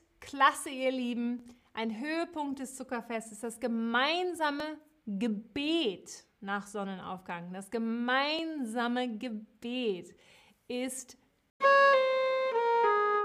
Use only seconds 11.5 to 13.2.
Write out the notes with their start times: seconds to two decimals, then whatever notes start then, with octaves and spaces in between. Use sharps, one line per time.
11.62 C#5
11.93 C5
12.54 A#4
12.84 G#4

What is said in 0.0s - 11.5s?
klasse, ihr Lieben, ein Höhepunkt des Zuckerfestes, das gemeinsame Gebet nach Sonnenaufgang. Das gemeinsame Gebet ist